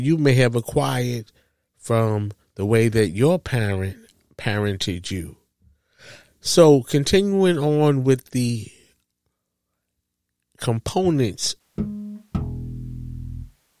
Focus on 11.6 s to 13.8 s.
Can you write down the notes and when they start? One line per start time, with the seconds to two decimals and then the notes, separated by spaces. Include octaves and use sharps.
11.78 G#3
12.35 E1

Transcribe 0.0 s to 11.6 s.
you may have acquired from the way that your parent parented you. So, continuing on with the components